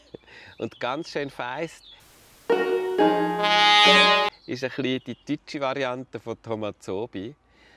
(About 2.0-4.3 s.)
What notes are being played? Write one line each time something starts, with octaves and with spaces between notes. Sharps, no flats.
F#4 A#4
F3 D#4 G#4
G#3
F#3 G#4 D5